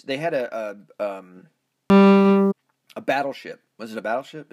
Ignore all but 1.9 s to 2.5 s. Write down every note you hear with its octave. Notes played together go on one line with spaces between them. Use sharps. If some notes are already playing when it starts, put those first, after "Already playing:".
Already playing: G3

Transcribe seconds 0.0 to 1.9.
They had a a, um,